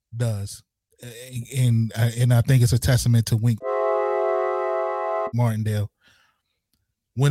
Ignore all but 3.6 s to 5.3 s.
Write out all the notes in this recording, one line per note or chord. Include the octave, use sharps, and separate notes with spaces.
F#4 G#4 C5 E5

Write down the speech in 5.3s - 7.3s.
Martindale. When